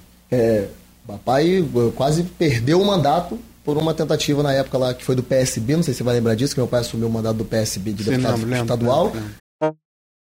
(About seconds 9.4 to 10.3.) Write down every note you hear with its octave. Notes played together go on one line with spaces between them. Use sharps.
D#3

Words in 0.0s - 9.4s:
é, papai eh, quase perdeu o mandato por uma tentativa na época lá que foi do PSB, não sei se você vai lembrar disso, que meu pai assumiu o mandato do PSB de Sim, deputado lembro, lembro, estadual lembro, lembro.